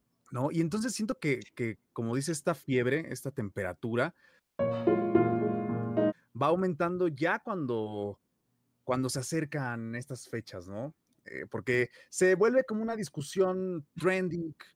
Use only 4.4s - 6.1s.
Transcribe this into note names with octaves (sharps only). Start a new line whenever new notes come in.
A#2 C#5
G#3 F4
A#2 F4
G#3
A#2
G#3 D#4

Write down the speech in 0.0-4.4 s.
¿No? Y entonces siento que, que, como dice esta fiebre, esta temperatura,